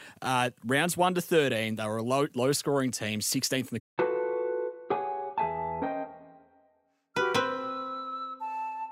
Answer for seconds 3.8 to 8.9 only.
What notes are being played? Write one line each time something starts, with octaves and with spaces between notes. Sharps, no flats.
F4 F#4 A4 B4 A5
G4 G#4 C#5 F#5 G#5
E2 G#4 C5 E5 G#5 A5
C#4 A#4 C5 D#5 G5
F#4 G4 B4 F6
C4 B4 E6
A5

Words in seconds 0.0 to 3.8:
uh, rounds 1 to 13, they were a low, low scoring team, 16th in the